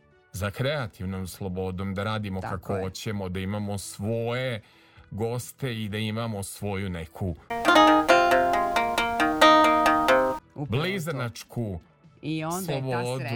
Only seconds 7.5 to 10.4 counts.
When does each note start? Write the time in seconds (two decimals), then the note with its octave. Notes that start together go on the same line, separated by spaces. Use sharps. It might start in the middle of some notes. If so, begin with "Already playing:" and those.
Already playing: A#3
7.65 D#3 F4
7.75 D#4 G#4
7.87 D#3
8.09 C3 C4 F4
8.31 C3
8.53 G#3
8.76 A#3
8.98 A#3
9.20 D#3
9.41 A#3 D#4
9.64 A#3
9.86 D#3
10.08 C3